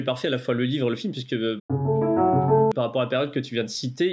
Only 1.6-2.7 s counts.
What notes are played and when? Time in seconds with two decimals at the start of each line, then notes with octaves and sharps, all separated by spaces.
1.70 C#3
1.85 A3
2.01 E4
2.16 F#3
2.32 C#3
2.48 A3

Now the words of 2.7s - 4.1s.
par rapport à la période que tu viens de citer,